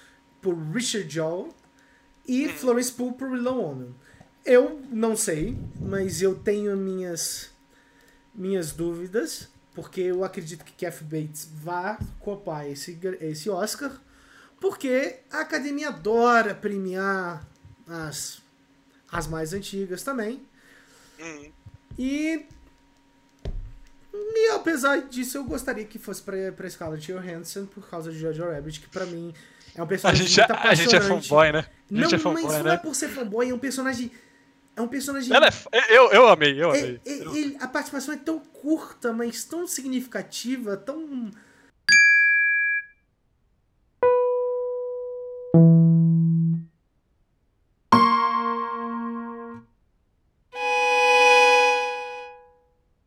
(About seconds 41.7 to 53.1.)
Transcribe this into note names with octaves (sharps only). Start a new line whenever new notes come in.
G#6 D7
B4
E3
A#3 C6 C#6
B4 G#5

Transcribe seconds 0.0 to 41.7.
por Richard Jewell. E Florence Pugh por Willow Woman. Eu não sei, mas eu tenho minhas minhas dúvidas, porque eu acredito que Kathy Bates vá copar esse, esse Oscar, porque a academia adora premiar as, as mais antigas também. Uhum. E, e apesar disso, eu gostaria que fosse pra, pra Scarlett Johansson por causa de Jojo Rabbit, que pra mim é um A personagem gente, muito é- a gente é apaixonante. fanboy, né? A Não, é mas fanboy, não é né? por ser fanboy, é um personagem. É um personagem. É eu, eu amei, eu É- amei. é- ele- a participação é tão curta, mas tão significativa, tão.